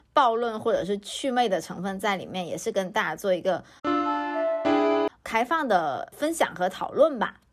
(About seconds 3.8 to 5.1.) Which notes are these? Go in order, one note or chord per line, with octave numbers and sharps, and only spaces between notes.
D4 F4 E6
A5
E5
D4 E4 G#4 G5